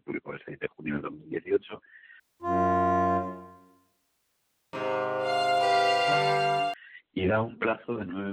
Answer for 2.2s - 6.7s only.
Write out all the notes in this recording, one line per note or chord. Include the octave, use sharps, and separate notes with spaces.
F#2 F4
G#2 C3
F5
G4 B4
D3 G3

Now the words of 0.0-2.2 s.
publicó el 6 de junio de 2018,